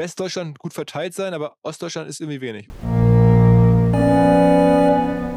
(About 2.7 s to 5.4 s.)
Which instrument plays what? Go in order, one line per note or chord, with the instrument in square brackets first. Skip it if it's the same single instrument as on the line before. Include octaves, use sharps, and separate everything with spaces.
[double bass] A#1 A#3
[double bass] F3 B3 [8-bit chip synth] C#4 D5 G#5